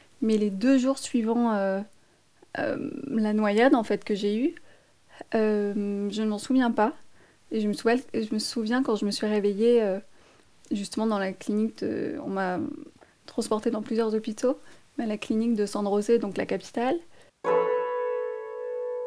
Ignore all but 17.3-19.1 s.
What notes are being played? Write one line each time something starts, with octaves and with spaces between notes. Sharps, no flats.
A4 B4 C#5